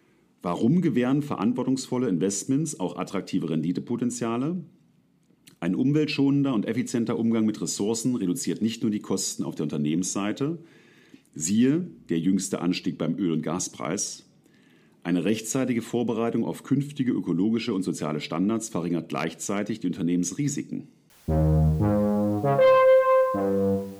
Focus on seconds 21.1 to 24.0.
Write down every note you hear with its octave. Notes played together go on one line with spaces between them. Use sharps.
D#2
G#2
C#3
C5
G2